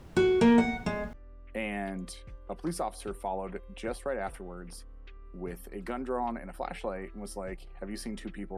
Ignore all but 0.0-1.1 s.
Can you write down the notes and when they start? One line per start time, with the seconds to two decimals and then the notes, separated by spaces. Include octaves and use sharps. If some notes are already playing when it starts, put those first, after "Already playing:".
0.16 F#4
0.41 A#3
0.58 F#5
0.86 G#3